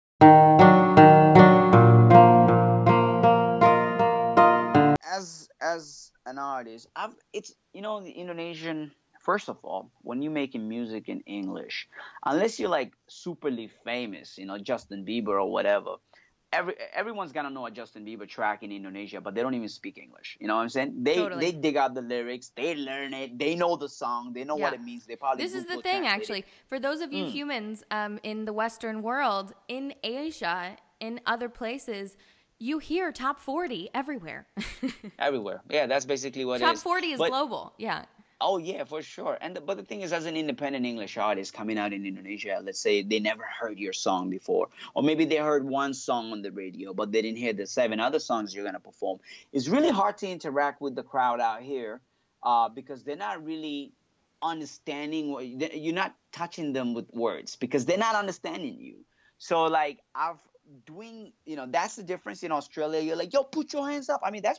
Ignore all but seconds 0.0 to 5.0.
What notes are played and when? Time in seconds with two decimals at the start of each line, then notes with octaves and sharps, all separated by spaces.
0.21 D#3
0.59 F#3 D4
0.97 D#3
1.35 F#3 D4
1.73 A#2
2.10 F3 A#3
2.48 A#2
2.86 F3 A#3
3.23 A#3
3.61 F4 A#4 D#5
3.99 A#3
4.37 F4 A#4 D#5
4.75 D3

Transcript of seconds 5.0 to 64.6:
as as an artist, I've it's you know the Indonesian. First of all, when you're making music in English, unless you're like superly famous, you know Justin Bieber or whatever, every everyone's gonna know a Justin Bieber track in Indonesia, but they don't even speak English. You know what I'm saying? They Totally. they dig out the lyrics, they learn it, they know the song, they know what it means. They probably This is the thing, actually. For those of you Mm. humans um, in the Western world, in Asia, in other places, you hear top 40 everywhere. everywhere. Yeah, that's basically what it top 40 is But- global. Yeah. Oh yeah, for sure. And the, but the thing is, as an independent English artist coming out in Indonesia, let's say they never heard your song before, or maybe they heard one song on the radio, but they didn't hear the seven other songs you're gonna perform. It's really hard to interact with the crowd out here uh, because they're not really understanding what you're not touching them with words because they're not understanding you. So like I've doing you know that's the difference in Australia. You're like yo put your hands up. I mean that's